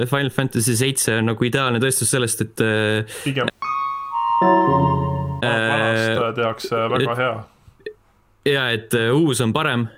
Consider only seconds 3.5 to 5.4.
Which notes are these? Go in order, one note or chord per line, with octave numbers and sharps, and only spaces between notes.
C#6 D#6
A#5 C6
F#3 E4 A6
F2 C#3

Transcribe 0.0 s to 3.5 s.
Final Fantasy seitse on nagu ideaalne tõestus sellest, et. pigem